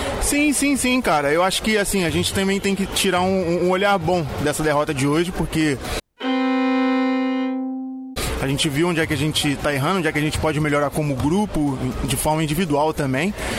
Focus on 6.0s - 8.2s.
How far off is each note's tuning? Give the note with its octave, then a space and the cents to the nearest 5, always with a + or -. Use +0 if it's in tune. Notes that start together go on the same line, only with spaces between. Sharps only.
C4 +0 B4 +0